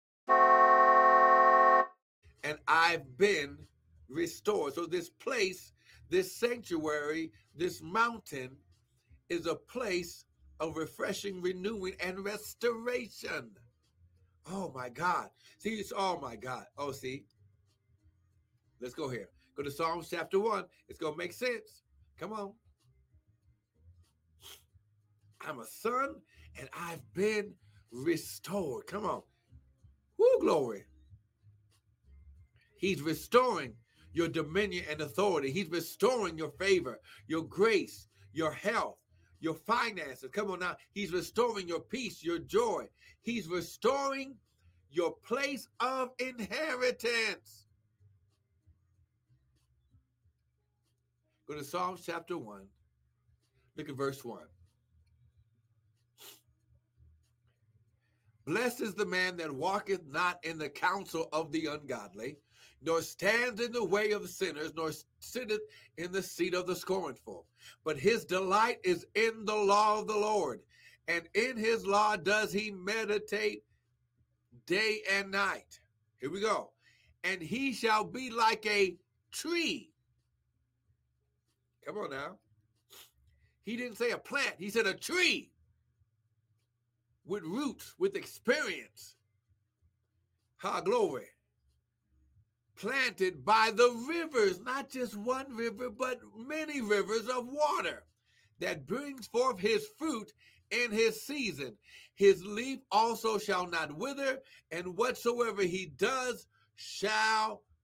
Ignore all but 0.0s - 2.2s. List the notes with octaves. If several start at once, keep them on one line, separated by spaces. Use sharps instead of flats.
A3 C4 F#4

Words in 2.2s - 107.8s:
and I've been restored. So, this place, this sanctuary, this mountain is a place of refreshing, renewing, and restoration. Oh my God. See, it's oh my God. Oh, see. Let's go here. Go to Psalms chapter one. It's going to make sense. Come on. I'm a son and I've been restored. Come on. Woo, glory. He's restoring your dominion and authority. He's restoring your favor, your grace, your health, your finances. Come on now. He's restoring your peace, your joy. He's restoring your place of inheritance. Go to Psalms chapter 1. Look at verse 1. Blessed is the man that walketh not in the counsel of the ungodly, nor stands in the way of sinners, nor sitteth in the seat of the scornful. But his delight is in the law of the Lord, and in his law does he meditate day and night. Here we go. And he shall be like a tree. Come on now. He didn't say a plant, he said a tree with roots, with experience. Ha, glory. Planted by the rivers, not just one river, but many rivers of water that brings forth his fruit in his season. His leaf also shall not wither, and whatsoever he does shall